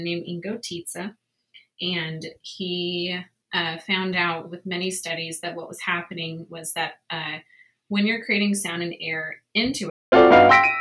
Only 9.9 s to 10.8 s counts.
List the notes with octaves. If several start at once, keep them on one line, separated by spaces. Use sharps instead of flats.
C4 F4 F#4 A4 D5
G2 B3 D#4 F#4 F5
G5 C6 E6 A#6 B6 D7
D7 D#7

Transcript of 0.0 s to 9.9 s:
named Ingo Titze. And he uh, found out with many studies that what was happening was that uh, when you're creating sound and air into